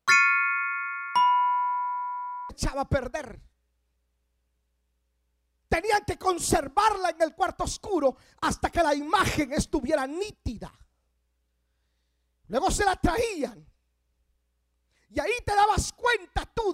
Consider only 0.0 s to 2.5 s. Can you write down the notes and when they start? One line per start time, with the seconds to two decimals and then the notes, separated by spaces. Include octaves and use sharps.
0.08 C#6 F6 A6 C7 C#7 D#7
1.16 B5